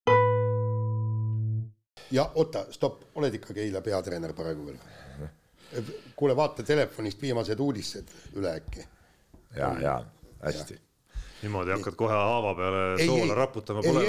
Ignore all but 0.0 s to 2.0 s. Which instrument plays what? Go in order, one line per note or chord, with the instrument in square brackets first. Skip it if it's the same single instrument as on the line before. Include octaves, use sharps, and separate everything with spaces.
[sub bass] A2 [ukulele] B4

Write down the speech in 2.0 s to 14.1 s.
ja oota, stopp, oled ikkagi eile peatreener praegu veel? Kuule, vaata telefonist viimased uudised üle äkki. ja, ja hästi. niimoodi hakkad kohe haava peale Ei, soola ei. raputama, pole ei.